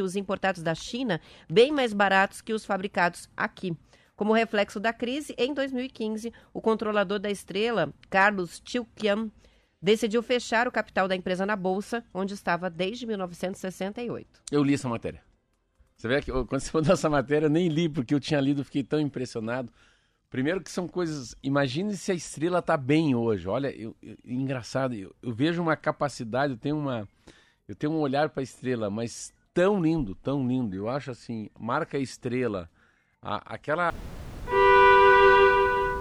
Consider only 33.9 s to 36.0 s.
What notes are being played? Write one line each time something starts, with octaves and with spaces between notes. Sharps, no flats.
G4 B4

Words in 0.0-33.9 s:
os importados da China, bem mais baratos que os fabricados aqui. Como reflexo da crise, em 2015, o controlador da Estrela, Carlos Tilkian, decidiu fechar o capital da empresa na bolsa, onde estava desde 1968. Eu li essa matéria. Você vê que quando você mandou essa matéria, eu nem li, porque eu tinha lido, fiquei tão impressionado. Primeiro que são coisas. Imagine se a estrela tá bem hoje. Olha, eu, eu- engraçado, eu, eu vejo uma capacidade, eu tenho uma. Eu tenho um olhar para a estrela, mas tão lindo, tão lindo. Eu acho assim, marca estrela, a- aquela,